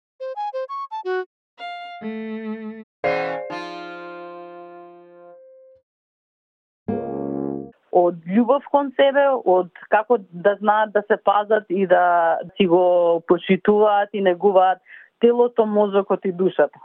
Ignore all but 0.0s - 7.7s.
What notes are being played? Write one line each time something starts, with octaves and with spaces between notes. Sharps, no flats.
C5
G#5
C5
C#6
A5
F#4
F5
A3
B2 E3 C#4 G#4 C5 D5 F5 C7
F3 D#4 F4
C#2 A#3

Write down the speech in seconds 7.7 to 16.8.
од љубов кон себе, од како да знаат да се пазат и да си го почитуваат и негуваат телото, мозокот и душата.